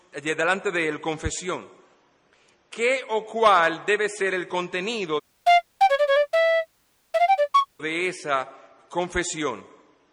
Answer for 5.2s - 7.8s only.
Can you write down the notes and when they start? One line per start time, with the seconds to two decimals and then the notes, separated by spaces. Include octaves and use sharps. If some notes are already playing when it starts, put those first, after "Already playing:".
5.46 F5
5.80 G5
5.90 C#5
5.99 D5
6.08 C#5
6.16 D5
6.33 E5
7.14 E5
7.19 F5
7.28 G5
7.38 D5
7.54 C#6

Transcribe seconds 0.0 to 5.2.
eh, delante de Él, confesión. ¿Qué o cuál debe ser el contenido